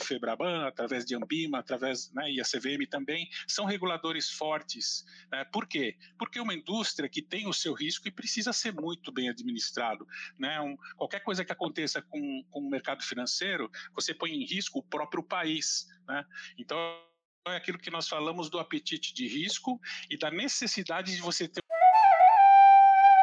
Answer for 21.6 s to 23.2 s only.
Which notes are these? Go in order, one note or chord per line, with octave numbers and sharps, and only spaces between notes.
E5
F#5
A5
G5
E5
F#5
A5
G5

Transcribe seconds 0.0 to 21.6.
FEBRABAN, através de Ambima, através, né, e a CVM também, são reguladores fortes. Né? Por quê? Porque uma indústria que tem o seu risco e precisa ser muito bem administrado. Né? Um, qualquer coisa coisa que aconteça com, com o mercado financeiro, você põe em risco o próprio país. Né? Então, é aquilo que nós falamos do apetite de risco e da necessidade de você ter